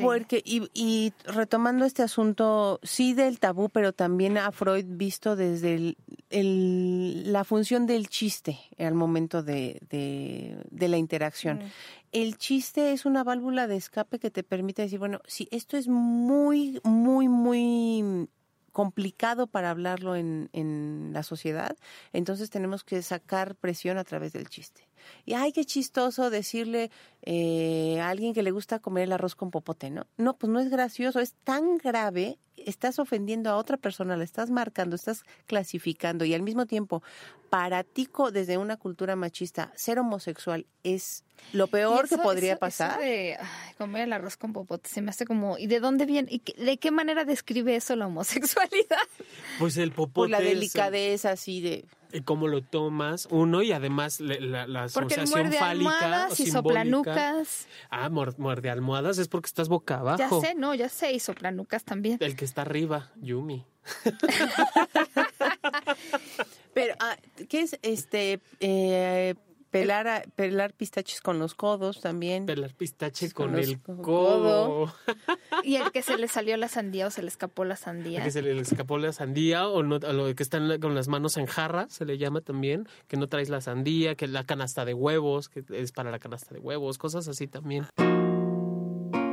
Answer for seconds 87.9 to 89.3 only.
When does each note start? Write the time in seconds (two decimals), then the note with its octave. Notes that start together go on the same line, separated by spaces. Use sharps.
87.98 F3 A#3 D#4 F#4
89.13 A#3 C#4 F4 A#4